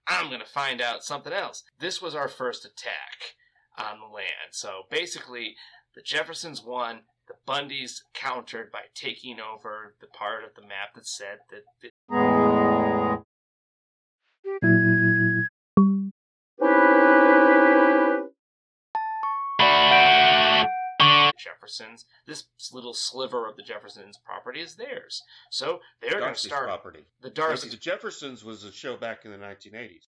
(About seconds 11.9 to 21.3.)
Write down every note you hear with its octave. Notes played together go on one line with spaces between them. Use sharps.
E2 A2 G#3 B3 G#4 A#5
G4
A#2 F#3 E4 G#6
G3
C4 C#4 D#4 E4 G4 B4
A5
C#6
A3 F#4 D5 B5
F#5 G6 D7
D3 C#6 B6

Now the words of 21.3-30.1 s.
Jeffersons, this little sliver of the Jeffersons' property is theirs. So they're going to start property. The but the Jeffersons was a show back in the 1980s.